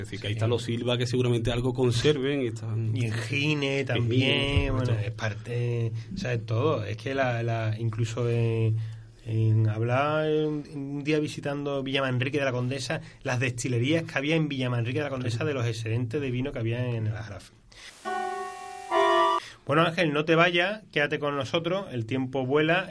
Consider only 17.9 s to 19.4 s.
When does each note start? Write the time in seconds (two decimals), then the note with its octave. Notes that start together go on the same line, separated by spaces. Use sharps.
18.05 F#4 G4 C#6
18.91 F4 G4 E5 F#5 A#5 B5 C#6 D6